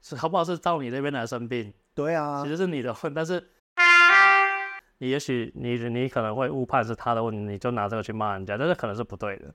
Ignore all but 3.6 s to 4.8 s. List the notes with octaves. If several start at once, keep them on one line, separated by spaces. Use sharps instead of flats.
F4
G4